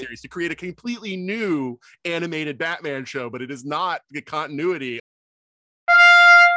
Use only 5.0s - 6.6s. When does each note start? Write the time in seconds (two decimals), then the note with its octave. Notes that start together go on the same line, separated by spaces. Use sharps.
5.90 F5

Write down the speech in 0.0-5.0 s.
series to create a completely new animated batman show but it is not the continuity